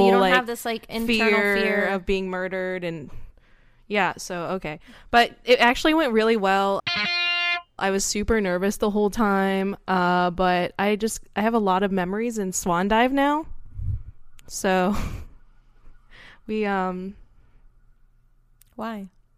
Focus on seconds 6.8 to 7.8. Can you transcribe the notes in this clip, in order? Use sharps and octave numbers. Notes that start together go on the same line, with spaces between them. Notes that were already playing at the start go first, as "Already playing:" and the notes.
F4
G#3
F4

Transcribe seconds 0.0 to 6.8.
whole You don't like have this like internal fear, fear, of being murdered and yeah so okay but it actually went really well